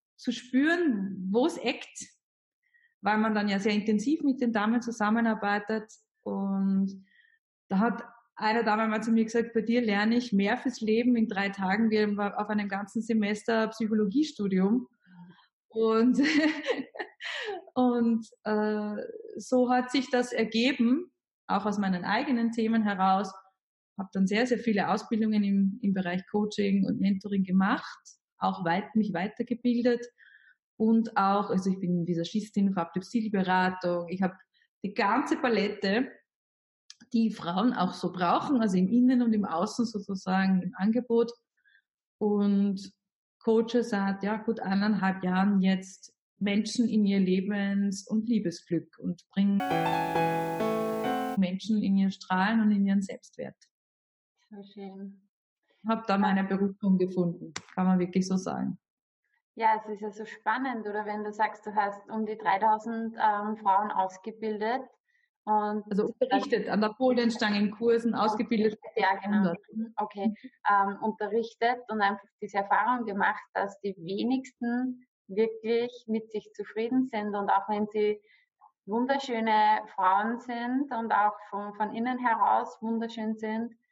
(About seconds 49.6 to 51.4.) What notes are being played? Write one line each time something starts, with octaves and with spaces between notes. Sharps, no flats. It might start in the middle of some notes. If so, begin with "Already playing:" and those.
Already playing: C#4 F#5
E3 G5
A5
G#5
E3 G#5
A3
C4 F#5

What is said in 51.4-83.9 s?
Menschen in ihr Strahlen und in ihren Selbstwert. Sehr schön. Habe da meine Berufung gefunden, kann man wirklich so sagen. Ja, es ist ja so spannend, oder wenn du sagst, du hast um die 3000 ähm, Frauen ausgebildet und also unterrichtet an der Polienstange in Kursen, ausgebildet. Ja, genau. Okay, ähm, unterrichtet und einfach diese Erfahrung gemacht, dass die wenigsten wirklich mit sich zufrieden sind und auch wenn sie wunderschöne Frauen sind und auch von, von innen heraus wunderschön sind,